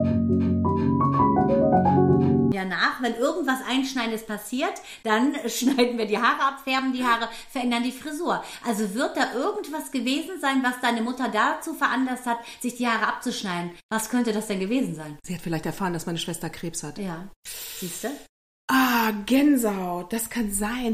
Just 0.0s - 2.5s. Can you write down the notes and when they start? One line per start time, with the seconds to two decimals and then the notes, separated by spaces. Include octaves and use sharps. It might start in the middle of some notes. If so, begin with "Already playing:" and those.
Already playing: F#1 D#5
0.10 F#1
0.29 F#2
0.47 F#2
0.65 D#2 B5
0.82 C#3
1.00 C#3 C#6
1.14 C#6
1.19 C#2 B5
1.36 D#2 F#5
1.49 C#5
1.54 C#3
1.61 D#5
1.72 F#2 F#5
1.85 G#5
1.90 C#3
1.96 F#4
2.08 D#2 F#4
2.26 D#2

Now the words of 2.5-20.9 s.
ja nach, wenn irgendwas Einschneidendes passiert, dann schneiden wir die Haare ab, färben die Haare, verändern die Frisur. Also wird da irgendwas gewesen sein, was deine Mutter dazu veranlasst hat, sich die Haare abzuschneiden? Was könnte das denn gewesen sein? Sie hat vielleicht erfahren, dass meine Schwester Krebs hat. Ja, siehst du? Ah, Gänsehaut, das kann sein.